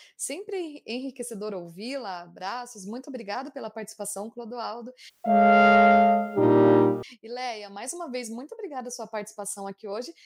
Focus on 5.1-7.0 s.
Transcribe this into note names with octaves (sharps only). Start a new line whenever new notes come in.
G#3 A4 C#5 D#5 F5
A#2 G3 D4 D#4 G4